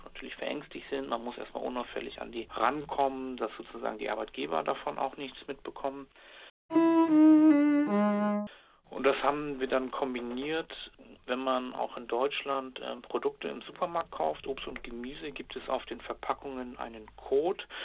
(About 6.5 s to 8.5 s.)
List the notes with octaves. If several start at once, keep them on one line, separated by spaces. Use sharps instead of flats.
E4
D#4
D4
G#3